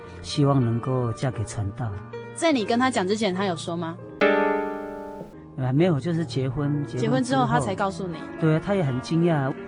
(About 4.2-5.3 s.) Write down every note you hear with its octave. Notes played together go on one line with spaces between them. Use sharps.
G3 G#3 D4 A4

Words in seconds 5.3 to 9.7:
啊，没有，就是结婚，结婚之后，他才告诉你。对啊，他也很惊讶。